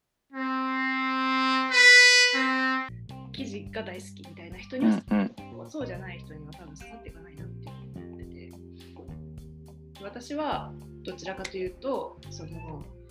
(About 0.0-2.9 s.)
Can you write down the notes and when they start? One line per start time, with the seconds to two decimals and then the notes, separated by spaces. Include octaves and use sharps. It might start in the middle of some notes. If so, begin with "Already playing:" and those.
0.33 C4
1.71 B4
2.35 C4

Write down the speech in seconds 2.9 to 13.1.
生地が大好きみたいな人うにはんうんそうじゃない人には多分刺さっていかないなって思ってて私はどちらかというとその